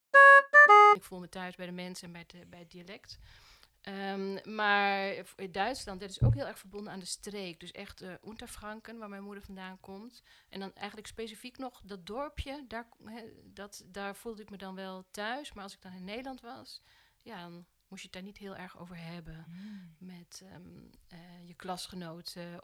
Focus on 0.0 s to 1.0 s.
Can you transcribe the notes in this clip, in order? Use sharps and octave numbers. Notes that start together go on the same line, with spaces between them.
C#5
D5
G#4